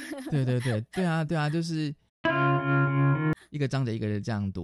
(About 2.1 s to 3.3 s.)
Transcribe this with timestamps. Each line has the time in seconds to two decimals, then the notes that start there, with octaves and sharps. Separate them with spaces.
2.25 E4
2.29 C#3 F4
2.59 C#3
2.87 C#3
3.15 D#3